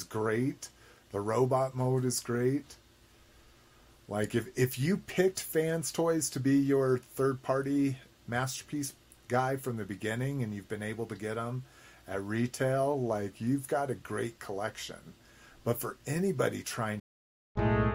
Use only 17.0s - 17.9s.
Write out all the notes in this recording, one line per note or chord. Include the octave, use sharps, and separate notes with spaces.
B1 A2 G#3 A3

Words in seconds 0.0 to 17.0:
great. The robot mode is great. Like if if you picked Fans Toys to be your third party masterpiece guy from the beginning and you've been able to get them at retail, like you've got a great collection. But for anybody trying